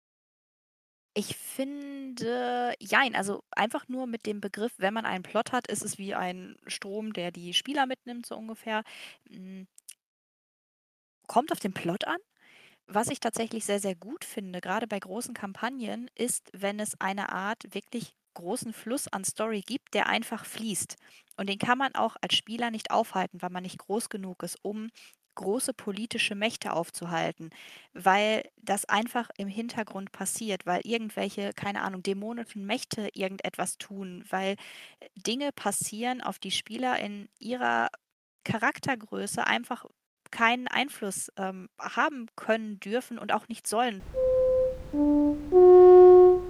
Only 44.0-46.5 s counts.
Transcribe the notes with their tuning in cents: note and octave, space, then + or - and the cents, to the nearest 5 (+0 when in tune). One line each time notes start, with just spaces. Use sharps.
C5 -30
D4 -5
F#4 -35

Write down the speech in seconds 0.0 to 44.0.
ich finde, jein, also einfach nur mit dem Begriff, wenn man einen Plot hat, ist es wie ein Strom, der die Spieler mitnimmt, so ungefähr. Hm, kommt auf den Plot an. Was ich tatsächlich sehr, sehr gut finde, gerade bei großen Kampagnen, ist, wenn es eine Art wirklich großen Fluss an Story gibt, der einfach fließt. Und den kann man auch als Spieler nicht aufhalten, weil man nicht groß genug ist, um große politische Mächte aufzuhalten, weil das einfach im Hintergrund passiert, weil irgendwelche, keine Ahnung, dämonischen Mächte irgendetwas tun, weil Dinge passieren, auf die Spieler in ihrer Charaktergröße einfach keinen Einfluss ähm, haben können, dürfen und auch nicht sollen.